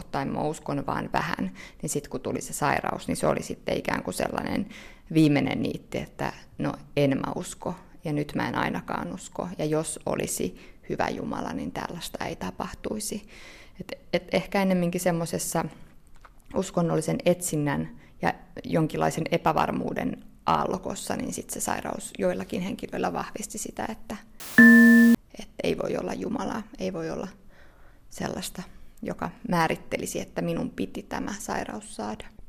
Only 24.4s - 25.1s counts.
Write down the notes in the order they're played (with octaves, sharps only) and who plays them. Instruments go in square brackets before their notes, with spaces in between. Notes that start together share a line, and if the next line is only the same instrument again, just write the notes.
[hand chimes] A#3 A6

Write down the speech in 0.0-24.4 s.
tai mä uskon vaan vähän, niin sitten kun tuli se sairaus, niin se oli sitten ikään kuin sellainen viimeinen niitti, että no en mä usko ja nyt mä en ainakaan usko. Ja jos olisi hyvä Jumala, niin tällaista ei tapahtuisi. Et, et ehkä ennemminkin semmoisessa uskonnollisen etsinnän ja jonkinlaisen epävarmuuden aallokossa, niin sitten se sairaus joillakin henkilöillä vahvisti sitä, että,